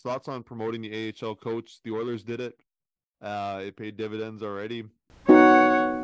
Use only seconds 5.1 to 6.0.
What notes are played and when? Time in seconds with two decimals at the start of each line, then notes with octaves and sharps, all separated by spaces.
5.29 B3 D#4 F#4 C#5 F#5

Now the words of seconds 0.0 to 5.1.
Thoughts on promoting the AHL coach? The Oilers did it. Uh, it paid dividends already.